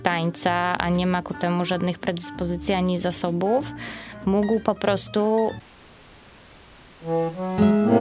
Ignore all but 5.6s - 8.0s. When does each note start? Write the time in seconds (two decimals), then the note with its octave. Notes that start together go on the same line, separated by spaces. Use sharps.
7.03 E3
7.34 F#3
7.58 G#3 E5
7.82 A2 C3 A#3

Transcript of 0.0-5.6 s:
tańca, a nie ma ku temu żadnych predyspozycji ani zasobów, mógł po prostu